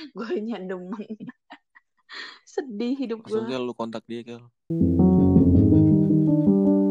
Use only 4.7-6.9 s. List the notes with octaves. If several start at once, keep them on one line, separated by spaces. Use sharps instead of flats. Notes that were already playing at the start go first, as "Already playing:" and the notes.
Already playing: E3
F2
F#3
F#1
F2
G#2
D#3
G3
D#3
D4
G3
D4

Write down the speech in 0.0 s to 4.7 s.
gue demen. Sedih hidup gue. Kel lu kontak dia Kel.